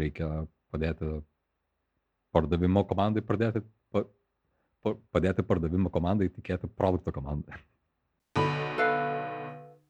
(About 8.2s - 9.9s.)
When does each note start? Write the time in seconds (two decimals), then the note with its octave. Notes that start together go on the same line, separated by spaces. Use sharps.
8.36 B1 D3 B5
8.78 A4 B4 F5